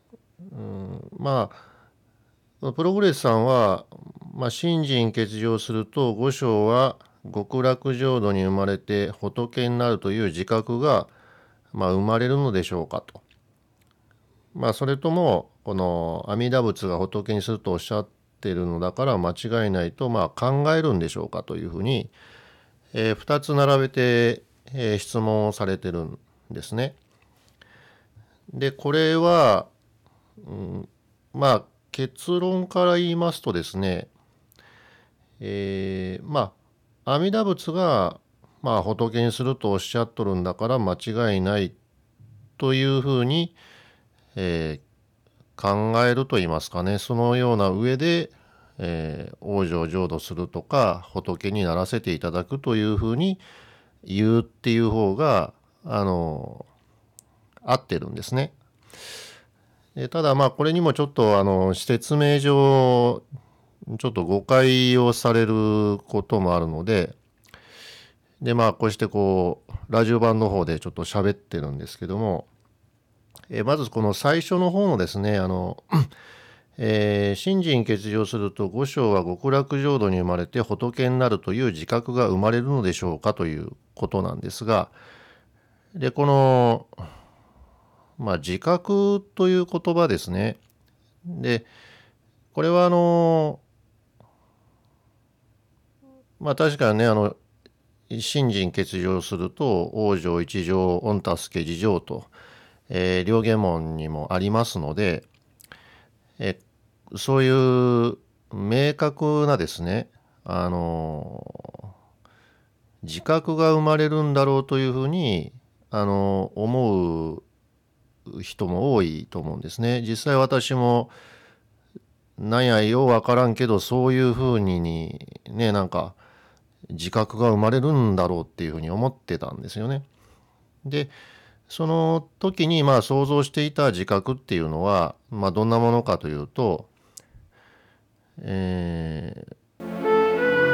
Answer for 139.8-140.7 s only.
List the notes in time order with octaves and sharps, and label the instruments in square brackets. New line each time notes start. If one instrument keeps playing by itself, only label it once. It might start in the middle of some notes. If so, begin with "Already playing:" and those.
Already playing: [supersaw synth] F2 F3 A3 C#4
[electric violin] A4
[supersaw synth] F2 C#3 F3 A3 D4 [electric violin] B4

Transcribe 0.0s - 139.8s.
うん、まあ、プログレスさんは、まあ、信心欠如すると、五章は極楽浄土に生まれて仏になるという自覚が、まあ、生まれるのでしょうかと。まあ、それとも、この阿弥陀仏が仏にするとおっしゃってるのだから間違いないと、まあ、考えるんでしょうかというふうに、えー二つ並べて、えー質問をされてるんですね。で、これは、うん、まあ、結論から言いますとですね、えーまあ、阿弥陀仏が、まあ、仏にするとおっしゃっとるんだから間違いないというふうに、えー考えると言いますかね、そのような上で、えー往生浄土するとか、仏にならせていただくというふうに言うっていう方が、あの、合ってるんですね。でただまあこれにもちょっとあの説明上ちょっと誤解をされることもあるのででまあこうしてこうラジオ版の方でちょっと喋ってるんですけどもえまずこの最初の方のですねあのえー信心欠如すると五章は極楽浄土に生まれて仏になるという自覚が生まれるのでしょうかということなんですがでこのまあ、自覚という言葉ですね。で、これはあの、まあ確かにね、あの、信心欠如すると、往生一条、御助自浄と、えー両下門にもありますので、えそういう明確なですね、あの、自覚が生まれるんだろうというふうに、あの、思う人も多いと思うんですね。実際私も、なんやようわからんけど、そういうふうにに、ね、なんか、自覚が生まれるんだろうっていうふうに思ってたんですよね。で、その時に、まあ想像していた自覚っていうのは、まあどんなものかというと、えー